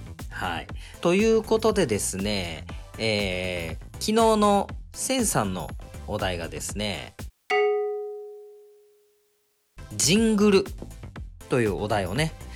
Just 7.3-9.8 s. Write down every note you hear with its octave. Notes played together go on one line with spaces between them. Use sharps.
G#4 F#5 B6 C#7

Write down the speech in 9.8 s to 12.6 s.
ジングルというお題をね、